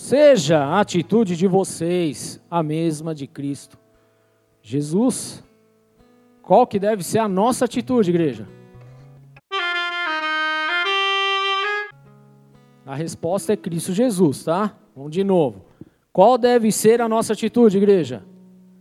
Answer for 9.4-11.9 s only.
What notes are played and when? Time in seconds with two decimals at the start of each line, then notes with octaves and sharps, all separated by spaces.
9.52 G4
9.59 F4
9.74 F4
9.90 F4
10.06 D#4
10.21 D#4
10.69 F4
10.85 G4
11.63 G#4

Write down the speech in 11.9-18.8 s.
A resposta é Cristo Jesus, tá? Vamos de novo. Qual deve ser a nossa atitude, igreja?